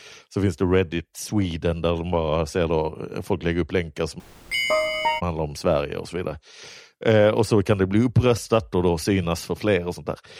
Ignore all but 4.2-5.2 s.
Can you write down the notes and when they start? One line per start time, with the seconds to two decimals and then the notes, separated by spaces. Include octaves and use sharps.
4.52 C7 C#7 F#7
4.70 D#5 C6 D6
5.05 A#5